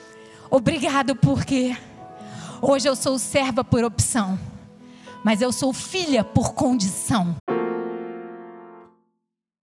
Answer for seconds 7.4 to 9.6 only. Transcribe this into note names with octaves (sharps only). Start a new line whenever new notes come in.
F3 A3 A#3 C4 F4 F#4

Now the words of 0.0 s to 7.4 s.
obrigado porque hoje eu sou serva por opção, mas eu sou filha por condição.